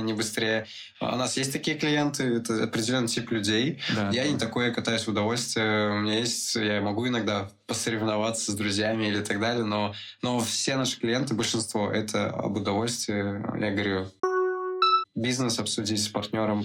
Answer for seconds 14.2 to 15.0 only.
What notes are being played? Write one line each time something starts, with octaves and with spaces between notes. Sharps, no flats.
F#4
E6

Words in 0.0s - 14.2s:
не быстрее. У нас есть такие клиенты, это определенный тип людей. Да, я да. не такой, я катаюсь в удовольствие. У меня есть, я могу иногда посоревноваться с друзьями или так далее, но, но все наши клиенты, большинство, это об удовольствии. Я говорю,